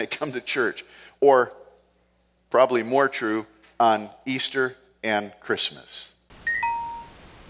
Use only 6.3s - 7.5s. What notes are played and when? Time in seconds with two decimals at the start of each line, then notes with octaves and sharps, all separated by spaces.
6.47 A#6
6.55 B6
6.63 A#5